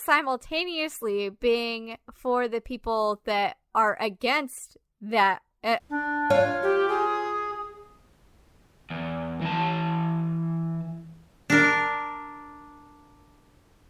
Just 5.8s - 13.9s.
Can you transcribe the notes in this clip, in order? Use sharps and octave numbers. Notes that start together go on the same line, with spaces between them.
D4
F4 C#5 F5
G4
G#4
E2
E3 A5
D4 A#4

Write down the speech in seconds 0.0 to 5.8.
simultaneously being for the people that are against that uh,